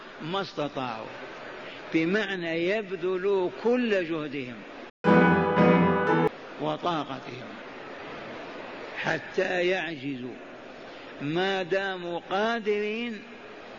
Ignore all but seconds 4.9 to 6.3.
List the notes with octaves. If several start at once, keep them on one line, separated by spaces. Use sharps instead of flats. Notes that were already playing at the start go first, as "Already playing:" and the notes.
F2 E3 G3 B3 B4
F2 E3 G3 B3
E3 B3 A4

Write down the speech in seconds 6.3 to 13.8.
وطاقتهم حتى يعجزوا. ما داموا قادرين